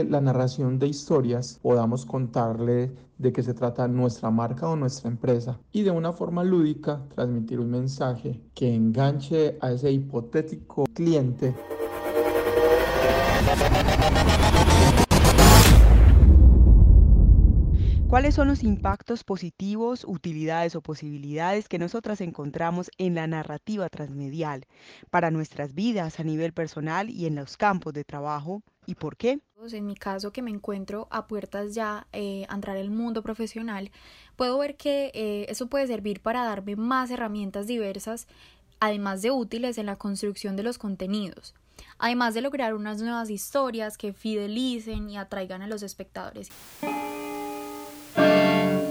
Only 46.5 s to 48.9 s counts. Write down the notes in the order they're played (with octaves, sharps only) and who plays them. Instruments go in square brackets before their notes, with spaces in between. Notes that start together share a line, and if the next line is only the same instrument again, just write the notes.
[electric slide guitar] D4 G#4
[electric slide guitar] F#2 C#3 G3 [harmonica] A3 F5 [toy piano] D4 D#5 D6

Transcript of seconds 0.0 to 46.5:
la narración de historias podamos contarle de qué se trata nuestra marca o nuestra empresa y de una forma lúdica transmitir un mensaje que enganche a ese hipotético cliente. ¿Cuáles son los impactos positivos, utilidades o posibilidades que nosotras encontramos en la narrativa transmedial para nuestras vidas a nivel personal y en los campos de trabajo? ¿Y por qué? En mi caso, que me encuentro a puertas ya eh, a entrar el mundo profesional, puedo ver que eh, eso puede servir para darme más herramientas diversas, además de útiles en la construcción de los contenidos además de lograr unas nuevas historias que fidelicen y atraigan a los espectadores